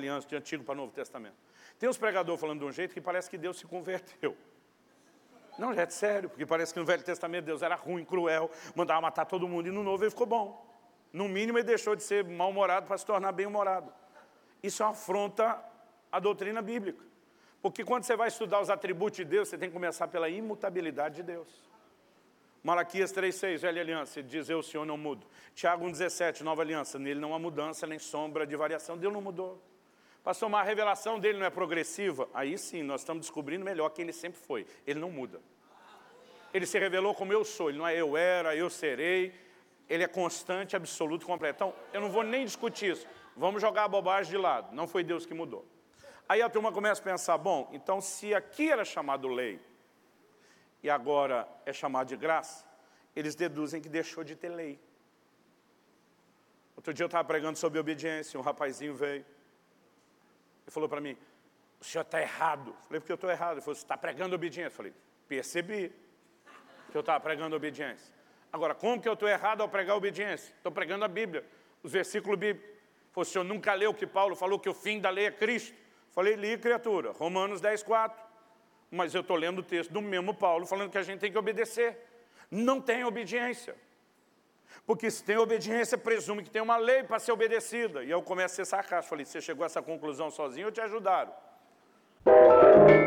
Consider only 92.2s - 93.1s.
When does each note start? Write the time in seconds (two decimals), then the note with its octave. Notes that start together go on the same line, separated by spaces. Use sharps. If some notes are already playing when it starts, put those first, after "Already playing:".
92.26 F4 G4 B4 C5 D#5 G5
92.46 B4 A5 E6
92.59 G4 A4 D5 D#5 F5
92.72 D#3 G#3 F4 C5 D5
92.88 A6 C7 C#7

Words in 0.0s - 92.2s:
aliança, de antigo para novo testamento. Tem uns pregadores falando de um jeito que parece que Deus se converteu. Não, gente, é sério, porque parece que no Velho Testamento Deus era ruim, cruel, mandava matar todo mundo, e no Novo ele ficou bom. No mínimo ele deixou de ser mal-humorado para se tornar bem-humorado. Isso é uma afronta à doutrina bíblica. Porque quando você vai estudar os atributos de Deus, você tem que começar pela imutabilidade de Deus. Malaquias 3,6, velha aliança, ele diz, eu, Senhor, não mudo. Tiago 1,17, nova aliança, nele não há mudança, nem sombra de variação. Deus não mudou. Pastor, mas a revelação dele não é progressiva? Aí sim, nós estamos descobrindo melhor quem ele sempre foi. Ele não muda. Ele se revelou como eu sou, ele não é eu era, eu serei. Ele é constante, absoluto, completo. Então, eu não vou nem discutir isso. Vamos jogar a bobagem de lado. Não foi Deus que mudou. Aí a turma começa a pensar, bom, então se aqui era chamado lei, e agora é chamado de graça, eles deduzem que deixou de ter lei. Outro dia eu estava pregando sobre obediência, um rapazinho veio e falou para mim, o senhor está errado. falei, porque eu estou errado. Ele falou, você está pregando obediência. falei, percebi que eu estava pregando obediência. Agora, como que eu estou errado ao pregar obediência? Estou pregando a Bíblia, os versículos bíblicos. Falei, o senhor nunca leu que Paulo falou que o fim da lei é Cristo? Falei, li, criatura, Romanos 10, 4 mas eu estou lendo o texto do mesmo Paulo falando que a gente tem que obedecer. Não tem obediência. Porque se tem obediência, presume que tem uma lei para ser obedecida. E eu começo a ser sarcástico. Falei, você chegou a essa conclusão sozinho ou te ajudaram?